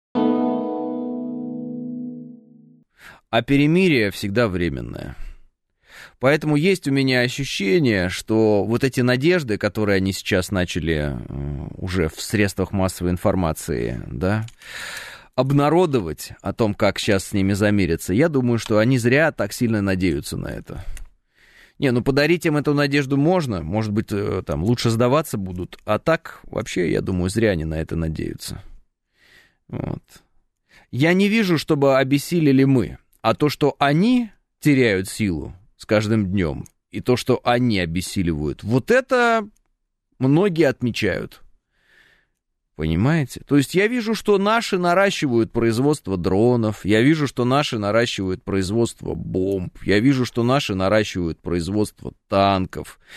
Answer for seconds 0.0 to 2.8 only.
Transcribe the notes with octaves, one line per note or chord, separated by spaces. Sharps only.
D#3 A3 B3